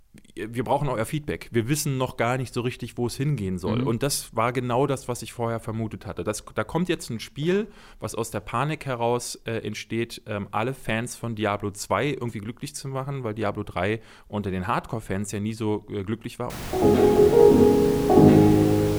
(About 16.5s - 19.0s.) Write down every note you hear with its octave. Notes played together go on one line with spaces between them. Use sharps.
F#4
E2 C#3 G#3 B3 G#4
F#4
G#4
A#4
G#4
E2 C#3 G#3 B3 A#4
F#4
G#2 D#3 G#3 G#4